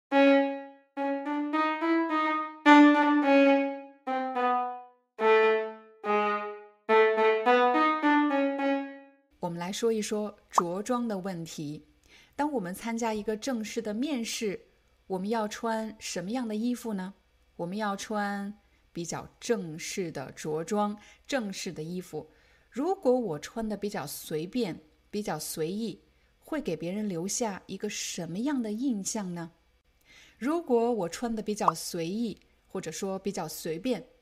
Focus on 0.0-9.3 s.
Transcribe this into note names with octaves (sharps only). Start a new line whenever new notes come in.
C#4
C#4
D4
D#4
E4
D#4
D4
D4
C#4
C4
B3
A3
G#3
A3
A3
B3
D#4
D4
C#4
C#4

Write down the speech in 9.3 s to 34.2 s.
我们来说一说着装的问题。当我们参加一个正式的面试，我们要穿什么样的衣服呢？我们要穿比较正式的着装，正式的衣服。如果我穿的比较随便、比较随意，会给别人留下一个什么样的印象呢？如果我穿的比较随意，或者说比较随便。